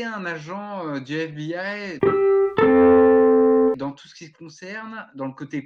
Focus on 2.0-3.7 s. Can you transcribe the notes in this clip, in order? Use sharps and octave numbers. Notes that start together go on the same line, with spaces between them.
G4 E6
C4 A4